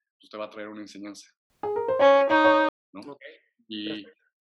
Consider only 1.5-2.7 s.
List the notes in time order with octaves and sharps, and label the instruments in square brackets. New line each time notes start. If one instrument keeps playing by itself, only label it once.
[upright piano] G#4
A#4
C5
[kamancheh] C#4 [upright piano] C#5
[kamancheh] D#4 [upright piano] C#5
[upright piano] C#5